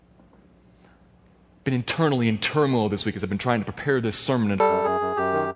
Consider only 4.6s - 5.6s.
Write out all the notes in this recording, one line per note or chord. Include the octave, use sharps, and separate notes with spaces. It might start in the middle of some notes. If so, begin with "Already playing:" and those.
Already playing: G3 A4
F#2
F#2 G#4
F#2
F#2 G4
D#3